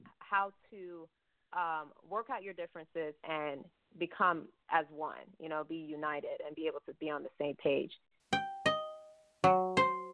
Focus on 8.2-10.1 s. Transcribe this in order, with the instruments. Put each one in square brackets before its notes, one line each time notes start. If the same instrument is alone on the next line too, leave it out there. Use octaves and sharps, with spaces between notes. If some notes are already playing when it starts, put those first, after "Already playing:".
[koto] G5
D#5
F#3
C5